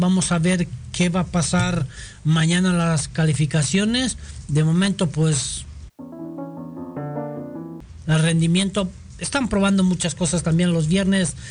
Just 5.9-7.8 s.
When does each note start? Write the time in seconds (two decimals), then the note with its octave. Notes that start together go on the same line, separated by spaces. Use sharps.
5.99 E2 C#4
6.12 E4
6.19 E3
6.25 D4
6.38 E3 C#4
6.57 E2
6.76 F2
6.97 D3
7.16 A#3 D4
7.36 F2
7.55 E3